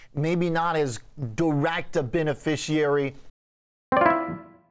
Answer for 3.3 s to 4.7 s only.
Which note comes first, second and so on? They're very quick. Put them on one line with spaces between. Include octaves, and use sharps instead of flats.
C4 D5 F4 E4 E5